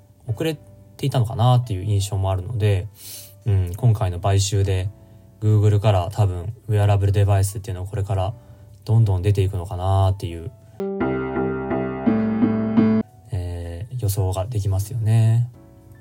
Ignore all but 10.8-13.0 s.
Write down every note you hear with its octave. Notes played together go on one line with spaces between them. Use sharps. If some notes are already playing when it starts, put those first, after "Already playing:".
Already playing: G3
C2
C2
C2
A2
A2
A2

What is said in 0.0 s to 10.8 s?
遅れていたのかなっていう印象もあるので、うん、今回の買収で Google から多分ウェアラブルデバイスっていうのはこれから どんどん出ていくのかなっていう、